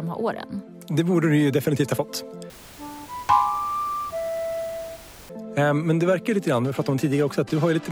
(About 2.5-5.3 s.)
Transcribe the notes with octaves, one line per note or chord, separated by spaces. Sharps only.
D4
B5
G#5 B5 C6 D6
E5